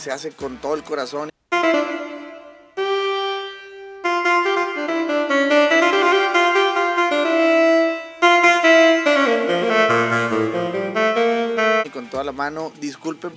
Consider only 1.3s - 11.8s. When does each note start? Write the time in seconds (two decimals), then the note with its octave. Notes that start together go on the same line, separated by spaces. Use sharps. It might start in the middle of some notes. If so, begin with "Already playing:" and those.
1.52 F4
1.63 E4
1.74 D4
2.78 G4
4.04 F4
4.25 F4
4.45 G4
4.56 F4
4.76 D4
4.88 E4
5.09 D4
5.30 C#4
5.50 D4
5.71 E4
5.82 F4
5.93 G4
6.02 F4
6.13 G4
6.34 F4
6.55 G4
6.76 F4
6.97 F4
7.11 D4
7.25 E4
8.22 F4
8.43 F4
8.64 E4
9.06 D4
9.17 C#4
9.27 A#3
9.48 F3
9.63 A#3
9.70 A3
9.90 A#2
10.11 A#2
10.31 A2
10.53 F3
10.74 G3
10.95 A3
11.16 A#3
11.58 A3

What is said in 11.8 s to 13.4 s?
y con toda la mano. Disculpen